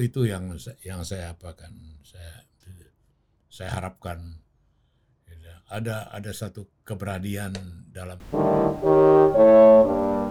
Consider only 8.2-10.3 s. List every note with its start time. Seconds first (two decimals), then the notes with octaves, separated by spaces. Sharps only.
8.33 A2 D3 D#3 G3 D#4 E4
8.83 D#3 G4 C#5
9.35 A2 A3 E4 C#5
9.85 G2 A#3 D4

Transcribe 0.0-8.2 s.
itu yang yang saya apakan, saya saya harapkan Ya, ada ada satu keberanian dalam